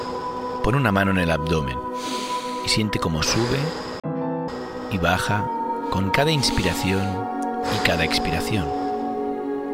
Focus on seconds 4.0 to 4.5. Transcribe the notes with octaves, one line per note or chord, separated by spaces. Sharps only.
E3 C4 E5
A5